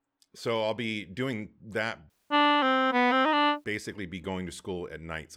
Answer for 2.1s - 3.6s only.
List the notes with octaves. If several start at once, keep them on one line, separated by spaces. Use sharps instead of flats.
D4
C4
B3
C4
D#4
D4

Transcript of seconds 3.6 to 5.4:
Basically, be going to school at nights.